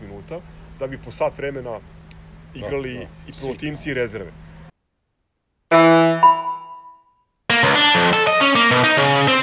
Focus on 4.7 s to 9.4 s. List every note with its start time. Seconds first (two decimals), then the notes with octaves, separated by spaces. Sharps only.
5.72 E3
6.23 B5
7.50 A#3
7.63 C#2
7.75 D4
7.95 F2
8.13 A4
8.27 D#5
8.41 C#4
8.56 A#3
8.71 B2
8.84 D#4
8.97 C#3
9.28 C4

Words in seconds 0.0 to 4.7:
minuta, da bi po sat vremena igrali da. i prvotimci i rezerve.